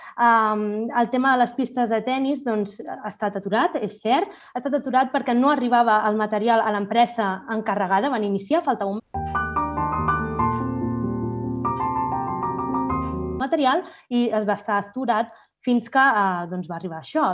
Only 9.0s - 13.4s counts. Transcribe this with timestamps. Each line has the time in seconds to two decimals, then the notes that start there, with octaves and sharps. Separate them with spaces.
9.14 D#2 G5
9.35 A3 D6 F#6
9.56 D4 A#5 D6
9.77 D#3 A5 C6
9.92 C6 D#6
9.98 D#2
10.08 D6 F#6
10.19 A3
10.39 A#2 A5 C6
10.60 C4
10.81 A#2
11.02 G3
11.22 A#2
11.44 C4
11.65 C3 A#5 D6
11.80 A5 C6
11.85 C4
11.96 A5 C6
12.06 C3
12.12 G5 A#5
12.27 F#3 A5 C6
12.43 A#5 D6
12.48 C3
12.58 A#5 D6
12.69 C4
12.74 A#5 D6
12.89 D#2 C6 D#6
13.11 F#3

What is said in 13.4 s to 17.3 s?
material i es va estar aturat fins que eh, doncs va arribar això.